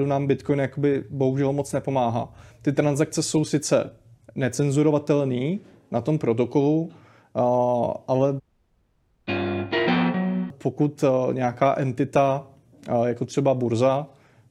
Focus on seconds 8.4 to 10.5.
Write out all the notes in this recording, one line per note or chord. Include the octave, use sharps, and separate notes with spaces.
G2 C#4 F4
E4 F4 A#4
F3 B3 A4 C5 G5
F#3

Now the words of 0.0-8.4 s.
nám Bitcoin jakoby bohužel moc nepomáhá. Ty transakce jsou sice necenzurovatelné na tom protokolu, ale